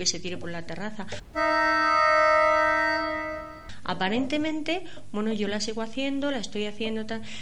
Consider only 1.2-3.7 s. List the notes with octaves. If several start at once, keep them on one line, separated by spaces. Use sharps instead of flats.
D#4 E5